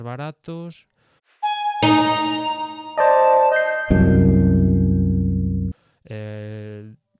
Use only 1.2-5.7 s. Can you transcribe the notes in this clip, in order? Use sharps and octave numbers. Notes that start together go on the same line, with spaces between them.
G#5
D#4 A#5
C5 D5 D#5 A5
D#5 G6 C7
C2 F#2